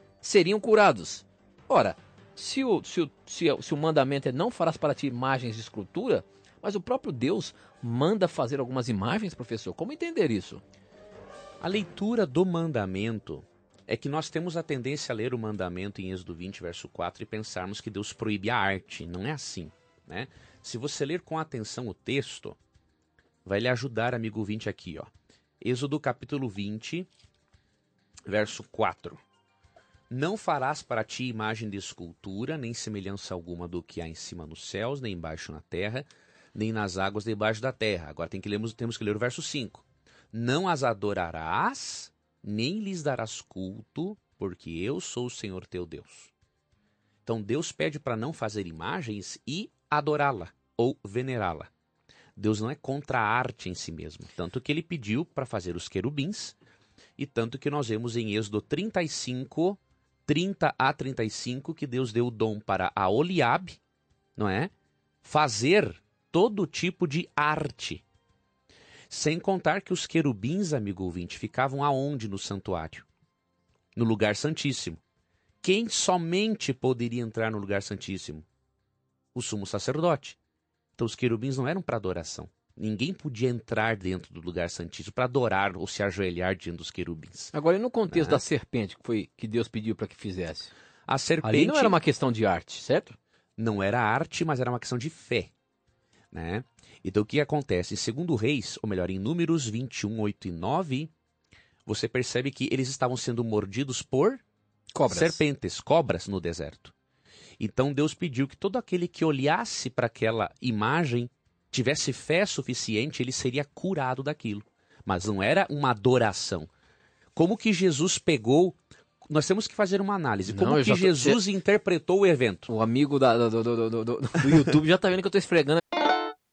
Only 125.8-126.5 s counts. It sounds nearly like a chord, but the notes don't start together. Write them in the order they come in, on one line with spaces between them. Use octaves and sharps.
F4 D#4 D4 A4 F#5